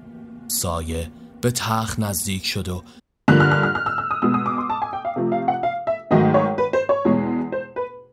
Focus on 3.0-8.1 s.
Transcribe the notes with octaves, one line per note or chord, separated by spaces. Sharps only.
G2 D3 F3 A#3 F#6
F6
F6
F6
F6
E6
E6
D#6
B2 G#3 B3 E6
D#6
D6
C6
A5
G#5
G5
F5
C3 F3 A3
F5
F#5
F5
E5
G#2 D#3 F#3 A3 D#5
C#5
B4
C5
C#5
E2 B2 G#3
C5
B4